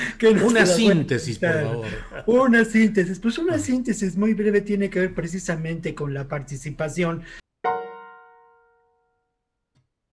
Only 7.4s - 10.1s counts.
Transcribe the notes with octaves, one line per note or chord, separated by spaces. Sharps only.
A#4 F#5 A#5 C6